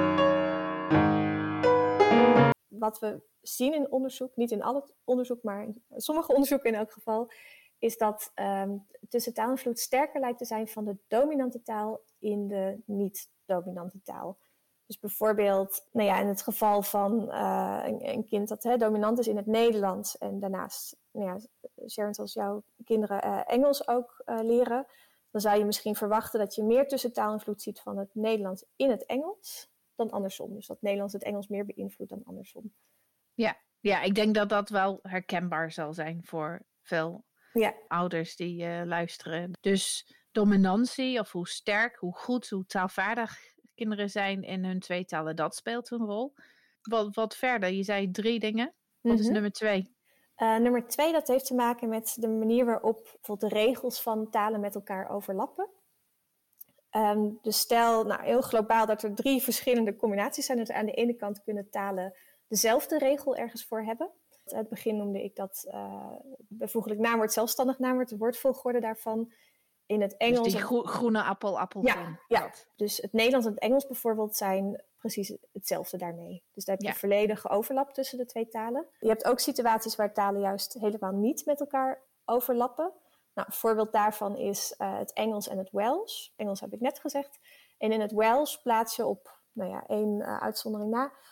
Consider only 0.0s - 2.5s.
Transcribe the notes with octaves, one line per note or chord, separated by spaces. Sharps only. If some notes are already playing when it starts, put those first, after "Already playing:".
Already playing: F#2 D#3 C#5
C#5
G#2 D#3
B4
G#4
A#3
B3
C#3 A#3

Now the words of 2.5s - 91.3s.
Wat we zien in onderzoek, niet in al het onderzoek, maar in sommige onderzoeken in elk geval, is dat um, tussentaalinvloed sterker lijkt te zijn van de dominante taal in de niet-dominante taal. Dus bijvoorbeeld, nou ja, in het geval van uh, een, kind dat hè, dominant is in het Nederlands en daarnaast, nou ja, Sharon, zoals jouw kinderen uh, Engels ook uh, leren, dan zou je misschien verwachten dat je meer tussentaalinvloed ziet van het Nederlands in het Engels dan andersom. Dus dat Nederlands het Engels meer beïnvloedt dan andersom. Ja, ja, ik denk dat dat wel herkenbaar zal zijn voor veel ja. ouders die uh, luisteren. Dus dominantie, of hoe sterk, hoe goed, hoe taalvaardig kinderen zijn in hun twee talen, dat speelt een rol. Wat, wat verder, je zei drie dingen. Wat mm -hmm. is nummer twee? Uh, nummer twee, dat heeft te maken met de manier waarop bijvoorbeeld de regels van talen met elkaar overlappen. Um, dus stel, nou, heel globaal, dat er drie verschillende combinaties zijn. Dus aan de ene kant kunnen talen dezelfde regel ergens voor hebben. Aan het begin noemde ik dat uh, bijvoeglijk naamwoord, zelfstandig naamwoord, de woordvolgorde daarvan. In het Engels. Dus die gro groene appel, appel. Ja, ja, dus het Nederlands en het Engels bijvoorbeeld zijn precies hetzelfde daarmee. Dus daar heb je ja. volledige overlap tussen de twee talen. Je hebt ook situaties waar talen juist helemaal niet met elkaar overlappen. Nou, een voorbeeld daarvan is uh, het Engels en het Welsh. Engels heb ik net gezegd. En in het Welsh plaats je op, nou ja, één uh, uitzondering na,